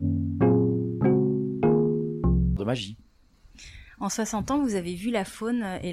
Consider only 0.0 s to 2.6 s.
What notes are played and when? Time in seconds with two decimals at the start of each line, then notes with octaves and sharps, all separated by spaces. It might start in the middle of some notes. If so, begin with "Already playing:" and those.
Already playing: F#2 D#3 A#3 C#4
0.41 A#2 F#3 C4 F4 G#4
1.01 C#3 G#3 C4 F#4
1.63 D#3 A#3 F4 G#4
2.24 C2 C3 F3